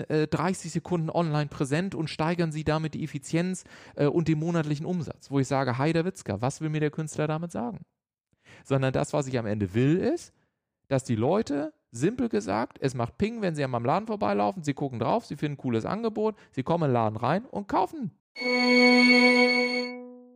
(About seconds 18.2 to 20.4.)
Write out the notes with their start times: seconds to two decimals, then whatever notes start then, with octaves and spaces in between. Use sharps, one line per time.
18.41 B3 C#7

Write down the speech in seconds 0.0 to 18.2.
äh, 30 Sekunden online präsent und steigern Sie damit die Effizienz äh, und den monatlichen Umsatz, wo ich sage, Heider Witzka, was will mir der Künstler damit sagen? Sondern das, was ich am Ende will, ist, dass die Leute Simpel gesagt, es macht Ping, wenn Sie an meinem Laden vorbeilaufen, Sie gucken drauf, Sie finden ein cooles Angebot, Sie kommen in den Laden rein und kaufen